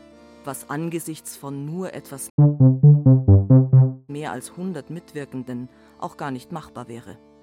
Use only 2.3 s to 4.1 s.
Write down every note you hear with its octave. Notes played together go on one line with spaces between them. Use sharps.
D3
C3
D3
C3
G2
C3
C3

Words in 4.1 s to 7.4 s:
mehr als 100 Mitwirkenden auch gar nicht machbar wäre.